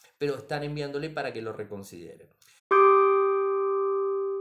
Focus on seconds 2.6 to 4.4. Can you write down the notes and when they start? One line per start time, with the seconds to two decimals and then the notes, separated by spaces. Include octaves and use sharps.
2.71 G4 C6 D6 D#6 G6 D7